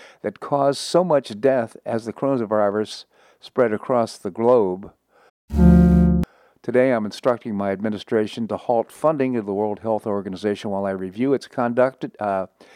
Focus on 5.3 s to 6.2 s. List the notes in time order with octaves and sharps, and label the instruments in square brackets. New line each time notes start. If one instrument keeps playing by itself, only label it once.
[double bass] D2 F3